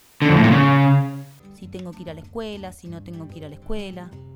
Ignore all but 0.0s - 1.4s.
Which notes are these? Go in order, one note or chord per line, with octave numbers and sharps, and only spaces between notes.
D3
F2
A2
A#2
C#3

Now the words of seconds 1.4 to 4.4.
si tengo que ir a la escuela, si no tengo que ir a la escuela,